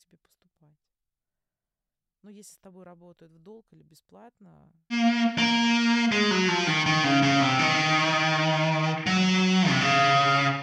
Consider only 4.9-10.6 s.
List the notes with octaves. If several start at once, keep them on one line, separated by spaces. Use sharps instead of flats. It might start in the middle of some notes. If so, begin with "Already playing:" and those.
Already playing: A#3
A#3
G#3
F#3
F3
D#3
D#3
C#3
C#3
C3
D#3
F#3
C3
C#3